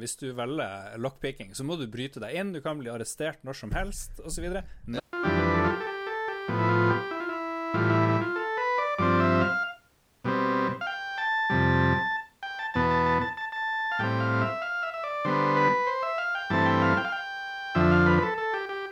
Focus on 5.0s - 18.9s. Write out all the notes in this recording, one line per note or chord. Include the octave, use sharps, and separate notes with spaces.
F4
F2 E3 G3 D4 G4
B4
A4
F4
G4
A4
G4
A4
G4
A2 F3 B3
E4
F4
G4
E4
F4
E4
A2 E3 G3 F4
E4
E4
F4
A4
B4
D5
G2 F3 C4 D5
E5
F5
B2 G3 C4
F5
G5
A5
F2 C3 G3
G5
A5
E2 B2 B3 A5
A5
A5
A5
A5
A5
F5
A2 G3 C4 G5
F5
E5
F5
E5
E5
D5
D3 G3 B3 C5
B4
C5
E5
F5
G5
G2 E3 A3 C4 A5
G5
F5
G5
F5
G5
F2 D3 F3 E5
F5
B4
B4
A4
A4
G4
G4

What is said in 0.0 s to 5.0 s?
hvis du velger lockpicking, så må du bryte deg inn, du kan bli arrestert når som helst, osv. Men